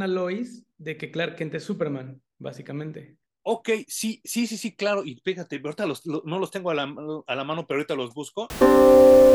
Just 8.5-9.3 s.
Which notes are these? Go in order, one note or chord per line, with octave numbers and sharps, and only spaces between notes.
C4 D4 G4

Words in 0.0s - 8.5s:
a Lois de que Clark Kent es Superman, básicamente. Ok, sí, sí, sí, sí, claro. Y fíjate, ahorita los, lo, no los tengo a la, a la, mano, pero ahorita los busco